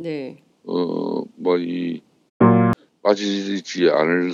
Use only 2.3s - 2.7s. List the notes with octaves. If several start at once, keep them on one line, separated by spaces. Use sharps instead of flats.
A#2 F#3 A#3 F4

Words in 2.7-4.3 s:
빠지지 않을